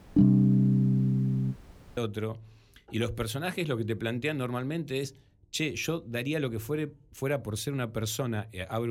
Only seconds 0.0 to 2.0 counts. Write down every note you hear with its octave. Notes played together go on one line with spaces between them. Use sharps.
C3 G3 D4